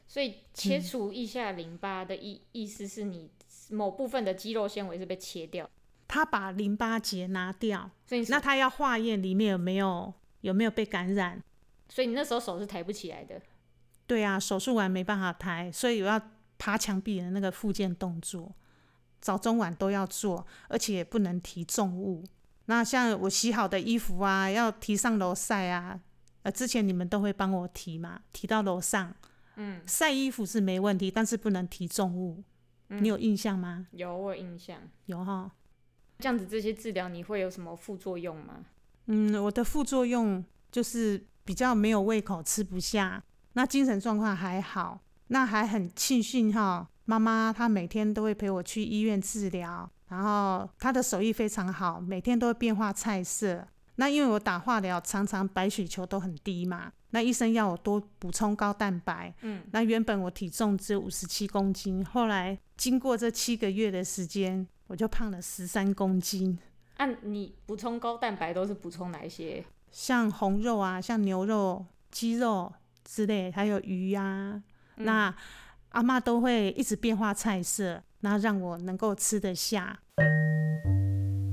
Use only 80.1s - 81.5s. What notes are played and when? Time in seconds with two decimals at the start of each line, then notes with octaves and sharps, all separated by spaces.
80.18 D#3 D5 A#6
80.84 G2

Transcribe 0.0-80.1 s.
所以切除腋下淋巴的意意思是你某部分的肌肉纤维是被切掉，他把淋巴结拿掉，所以那他要化验里面有没有有没有被感染。所以你那时候手是抬不起来的，对啊，手术完没办法抬，所以我要爬墙壁的那个复健动作，早中晚都要做，而且不能提重物。那像我洗好的衣服啊，要提上楼晒啊，呃，之前你们都会帮我提嘛，提到楼上，嗯，晒衣服是没问题，但是不能提重物。你有印象吗？有，我有印象，有哈。这样子这些治疗你会有什么副作用吗？嗯，我的副作用就是。比较没有胃口，吃不下。那精神状况还好，那还很庆幸哈。妈妈她每天都会陪我去医院治疗，然后她的手艺非常好，每天都会变化菜色。那因为我打化疗，常常白血球都很低嘛，那医生要我多补充高蛋白。嗯，那原本我体重只有五十七公斤，后来经过这七个月的时间，我就胖了十三公斤。按你补充高蛋白都是补充哪一些？像红肉啊，像牛肉、鸡肉之类，还有鱼呀，那阿妈都会一直变化菜色，那让我能够吃得下。